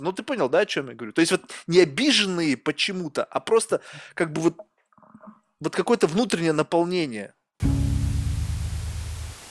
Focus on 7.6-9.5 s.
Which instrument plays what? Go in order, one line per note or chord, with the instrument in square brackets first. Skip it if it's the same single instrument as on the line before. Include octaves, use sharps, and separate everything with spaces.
[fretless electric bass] D#1 G#1 C#2 C#4